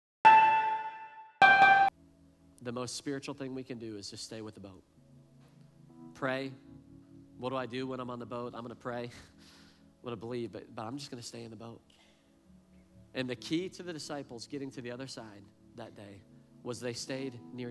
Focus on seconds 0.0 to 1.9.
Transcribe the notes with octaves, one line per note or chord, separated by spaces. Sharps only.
A5
G5
G5